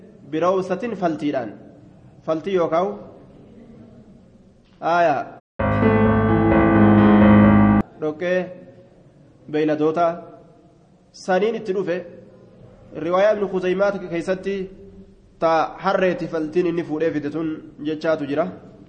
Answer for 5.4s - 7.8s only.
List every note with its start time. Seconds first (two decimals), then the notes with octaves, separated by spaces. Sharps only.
5.59 G#1
5.82 A3
6.05 G#1
6.29 E3
6.51 G#1
6.75 G#2
6.98 G#2
7.21 G#1
7.44 G#1